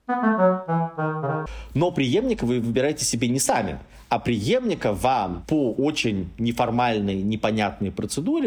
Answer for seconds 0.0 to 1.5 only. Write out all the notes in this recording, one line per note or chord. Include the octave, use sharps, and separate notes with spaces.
B3
A3
F#3
E3
D#3
C#3
D#3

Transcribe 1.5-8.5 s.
Но преемника вы выбираете себе не сами, а преемника вам по очень неформальной, непонятной процедуре